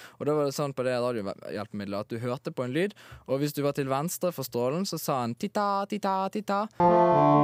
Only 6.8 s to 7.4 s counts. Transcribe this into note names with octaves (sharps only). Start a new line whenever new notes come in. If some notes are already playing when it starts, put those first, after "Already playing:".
Already playing: F3
A3
D3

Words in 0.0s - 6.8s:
Og da var det sånn på det radiohjelpemiddelet at du hørte på en lyd, og hvis du var til venstre for strålen, så sa han titta, titta, titta.